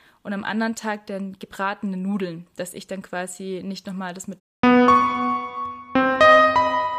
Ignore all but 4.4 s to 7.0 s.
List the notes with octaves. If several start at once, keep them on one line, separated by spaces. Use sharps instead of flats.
B3
C#6
C4
D#5
B5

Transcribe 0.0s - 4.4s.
und am anderen Tag dann gebratene Nudeln, dass ich dann quasi nicht nochmal das mit